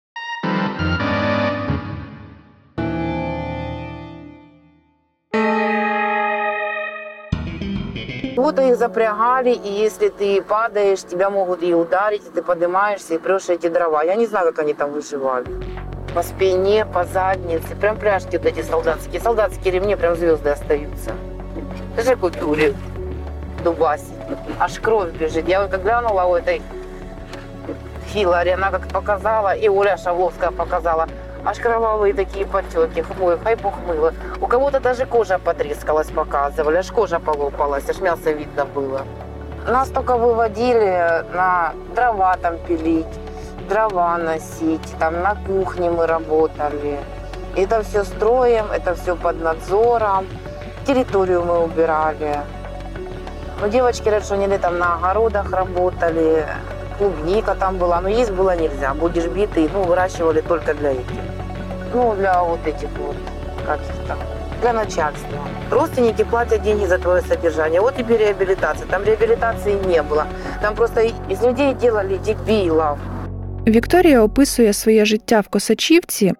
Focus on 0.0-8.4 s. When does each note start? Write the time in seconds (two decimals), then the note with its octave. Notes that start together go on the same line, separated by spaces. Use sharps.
0.16 A#5
0.43 D#3 F3 G3 C4 A4 B4
0.79 F2 D#3 F6
1.00 G#2 B3 C#4 D4 D5 D#5
1.68 D#2 G#2 C#3
2.78 D#2 A#2 E3 C4 D4 D#5
5.34 A3 G#4 D#5
7.32 D#2
7.47 E3
7.61 G3
7.75 F1
7.95 A2
8.09 B2
8.24 C4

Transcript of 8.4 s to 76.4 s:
вот их запрягали, и если ты падаешь, тебя могут и ударить, и ты поднимаешься и прешь эти дрова. Я не знаю, как они там выживали. По спине, по заднице, прям пряжки вот эти солдатские. Солдатские ремни, прям звезды остаются. Даже купюры дубасит. Аж кровь бежит. Я вот как глянула у этой Хиллари, она как показала, и Оля Шавловская показала. Аж кровавые такие потеки. Ой, хай мыло. У кого-то даже кожа потрескалась, показывали. Аж кожа полопалась, аж мясо видно было. Нас только выводили на дрова там пилить, дрова носить, там на кухне мы работали. Это все строим, это все под надзором. Территорию мы убирали. Но девочки что они летом на огородах работали, клубника там была, но есть было нельзя. Будешь битый, ну, выращивали только для этих. Ну, для вот этих вот, как их там, для начальства. Родственники платят деньги за твое содержание. Вот тебе реабилитация. Там реабилитации не было. Там просто из людей делали дебилов. Вікторія описує своє життя в Косачівці